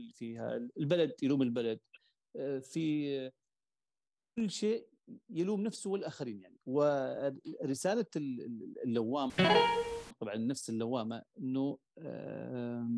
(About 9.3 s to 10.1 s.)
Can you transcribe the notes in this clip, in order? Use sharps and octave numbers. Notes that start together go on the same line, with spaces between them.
F#3
E4
G#4
A#4